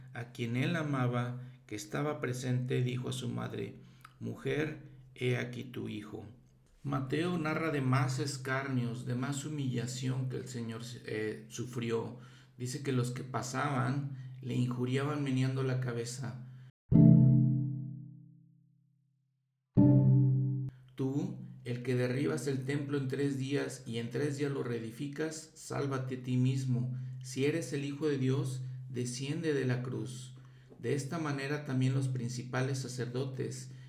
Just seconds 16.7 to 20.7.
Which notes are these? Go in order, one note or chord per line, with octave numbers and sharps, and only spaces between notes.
C3 E3 A3 D4
C3 G3 D4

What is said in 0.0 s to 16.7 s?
a quien él amaba, que estaba presente, dijo a su madre, Mujer, he aquí tu hijo. Mateo narra de más escarnios, de más humillación que el Señor eh, sufrió. Dice que los que pasaban le injuriaban meneando la cabeza.